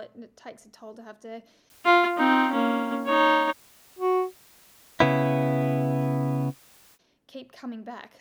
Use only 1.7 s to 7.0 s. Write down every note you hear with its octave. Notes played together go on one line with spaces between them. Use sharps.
F4
C4 D#4
A#3 C#4
D#4 C#5
F#4
C#3 B3 E4